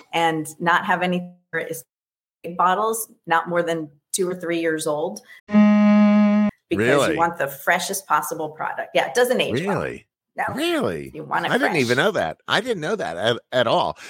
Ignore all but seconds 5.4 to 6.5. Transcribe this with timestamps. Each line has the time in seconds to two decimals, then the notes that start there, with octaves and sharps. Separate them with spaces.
5.51 G#3